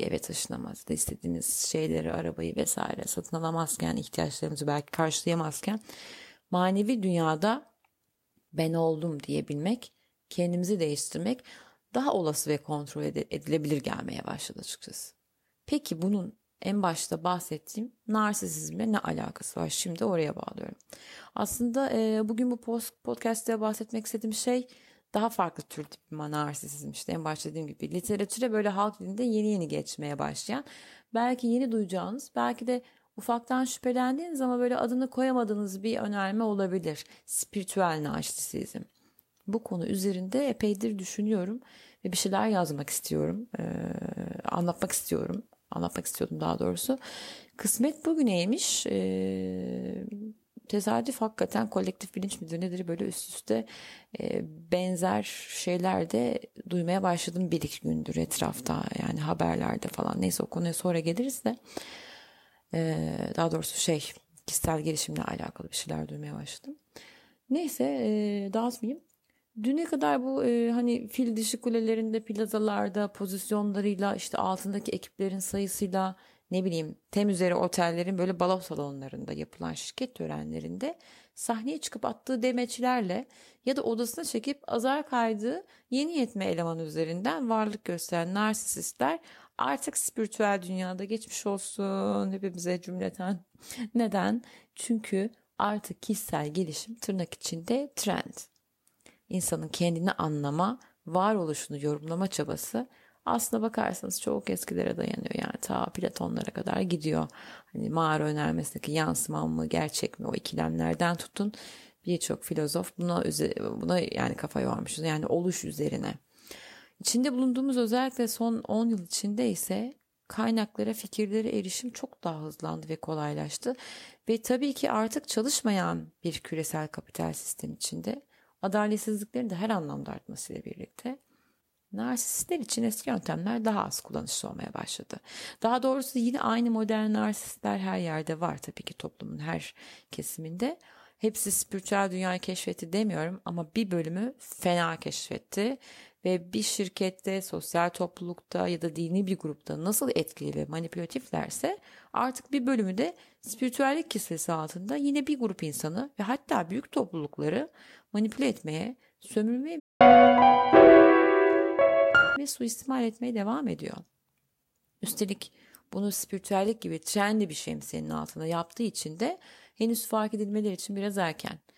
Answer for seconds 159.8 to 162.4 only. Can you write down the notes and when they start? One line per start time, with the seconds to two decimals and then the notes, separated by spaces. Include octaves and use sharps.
160.01 B3 B4 C#5 F5 F#5
160.38 G5 B5
160.73 E4 F#4 G4 B4 C#5 E5
161.79 C#5 E5
162.15 F6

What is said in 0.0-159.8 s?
eve taşınamaz istediğimiz şeyleri, arabayı vesaire satın alamazken, ihtiyaçlarımızı belki karşılayamazken manevi dünyada ben oldum diyebilmek, kendimizi değiştirmek daha olası ve kontrol edilebilir gelmeye başladı açıkçası. Peki bunun en başta bahsettiğim narsisizmle ne alakası var? Şimdi oraya bağlıyorum. Aslında e, bugün bu podcast'te bahsetmek istediğim şey daha farklı tür bir narsisizm işte en başta dediğim gibi literatüre böyle halk dilinde yeni yeni geçmeye başlayan belki yeni duyacağınız belki de ufaktan şüphelendiğiniz ama böyle adını koyamadığınız bir önerme olabilir. Spiritüel narsisizm. Bu konu üzerinde epeydir düşünüyorum ve bir şeyler yazmak istiyorum. Ee, anlatmak istiyorum. Anlatmak istiyordum daha doğrusu. Kısmet bugüneymiş. Ee, tesadüf hakikaten kolektif bilinç midir nedir böyle üst üste e, benzer şeyler de duymaya başladım bir iki gündür etrafta yani haberlerde falan neyse o konuya sonra geliriz de e, daha doğrusu şey kişisel gelişimle alakalı bir şeyler duymaya başladım. Neyse e, dağıtmayayım. Düne kadar bu e, hani fil dişi kulelerinde plazalarda pozisyonlarıyla işte altındaki ekiplerin sayısıyla ne bileyim tem üzeri otellerin böyle balo salonlarında yapılan şirket törenlerinde sahneye çıkıp attığı demeçlerle ya da odasına çekip azar kaydığı yeni yetme eleman üzerinden varlık gösteren narsisistler artık spiritüel dünyada geçmiş olsun hepimize cümleten. Neden? Çünkü artık kişisel gelişim tırnak içinde trend. İnsanın kendini anlama, varoluşunu yorumlama çabası aslına bakarsanız çok eskilere dayanıyor yani ta Platonlara kadar gidiyor. Hani mağara önermesindeki yansıma mı gerçek mi o ikilemlerden tutun birçok filozof buna buna yani kafa yormuş yani oluş üzerine. İçinde bulunduğumuz özellikle son 10 yıl içinde ise kaynaklara, fikirlere erişim çok daha hızlandı ve kolaylaştı. Ve tabii ki artık çalışmayan bir küresel kapital sistem içinde adaletsizliklerin de her anlamda artmasıyla birlikte Narsistler için eski yöntemler daha az kullanışlı olmaya başladı. Daha doğrusu yine aynı modern narsistler her yerde var tabii ki toplumun her kesiminde. Hepsi spiritüel dünyayı keşfetti demiyorum ama bir bölümü fena keşfetti ve bir şirkette, sosyal toplulukta ya da dini bir grupta nasıl etkili ve manipülatiflerse artık bir bölümü de spiritüellik kisvesi altında yine bir grup insanı ve hatta büyük toplulukları manipüle etmeye, sömürmeye